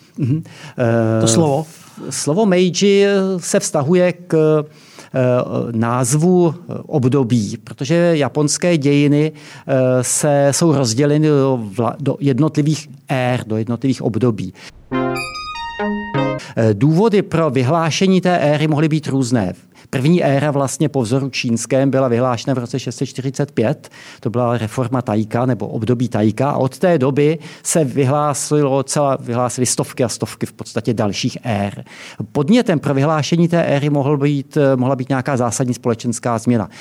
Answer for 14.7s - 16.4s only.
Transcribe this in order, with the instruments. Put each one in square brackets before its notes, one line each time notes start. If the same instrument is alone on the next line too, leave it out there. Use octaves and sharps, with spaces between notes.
[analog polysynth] C3 C4 F4
D#6 D7 D#7
D#6
A#5
[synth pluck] G#3
[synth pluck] C#3 [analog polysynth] D#4 C5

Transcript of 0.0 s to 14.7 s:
Mm-hmm. To slovo? Slovo Meiji se vztahuje k Eh, názvu období, protože japonské dějiny eh, se, jsou rozděleny do, do jednotlivých ér, do jednotlivých období.